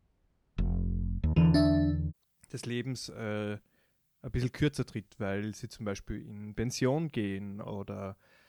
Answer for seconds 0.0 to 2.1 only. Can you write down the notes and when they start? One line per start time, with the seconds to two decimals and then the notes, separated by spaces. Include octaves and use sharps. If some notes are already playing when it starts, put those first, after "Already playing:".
0.58 F1
1.24 D#2
1.36 E2 D3 E3
1.54 D4 E5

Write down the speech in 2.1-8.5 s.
des Lebens äh, ein bisschen kürzer tritt, weil sie zum Beispiel in Pension gehen oder